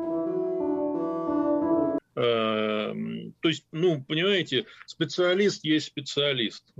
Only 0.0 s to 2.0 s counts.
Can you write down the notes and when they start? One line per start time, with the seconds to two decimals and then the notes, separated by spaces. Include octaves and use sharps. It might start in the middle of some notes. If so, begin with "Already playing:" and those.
Already playing: E4
0.09 E3
0.26 F#3
0.60 D4
0.94 E3
1.27 D4
1.61 E3 E4
1.71 D3
1.81 C#3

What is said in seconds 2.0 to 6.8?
Э, то есть, ну, понимаете, специалист есть специалист.